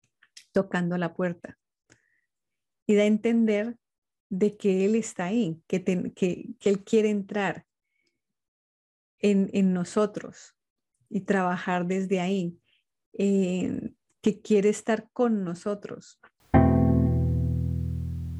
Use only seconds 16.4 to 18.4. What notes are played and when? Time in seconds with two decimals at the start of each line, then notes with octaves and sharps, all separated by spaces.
16.54 E2 B2 A3 C4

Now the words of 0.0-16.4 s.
tocando la puerta y da a entender de que Él está ahí, que, Él quiere entrar en, nosotros y trabajar desde ahí, eh, que quiere estar con nosotros,